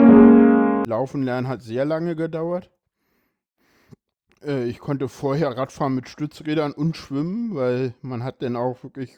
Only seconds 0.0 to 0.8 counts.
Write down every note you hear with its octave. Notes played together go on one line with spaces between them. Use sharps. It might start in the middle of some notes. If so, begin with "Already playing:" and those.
Already playing: A#3 C#4
G#3